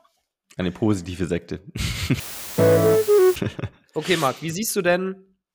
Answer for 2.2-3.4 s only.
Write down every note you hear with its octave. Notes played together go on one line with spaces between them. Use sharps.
G#2 E3 A3 C#4 B4
A4
G#4
F#4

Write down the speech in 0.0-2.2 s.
Eine positive Sekte.